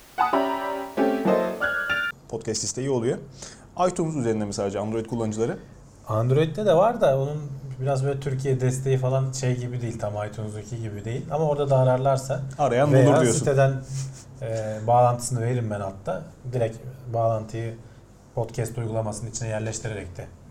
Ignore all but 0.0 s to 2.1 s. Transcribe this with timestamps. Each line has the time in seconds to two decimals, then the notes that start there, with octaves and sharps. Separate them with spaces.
0.18 F#5 G#5 A5 B5 D#6
0.33 C#4 G4 D5 E5 A#5 B5
0.97 A3 C4 C#4 G4
1.25 F#3 A#3 E4 A4 C5 D#5
1.60 D5 F6 F#6 G#6
1.90 F6 A6 D7 F7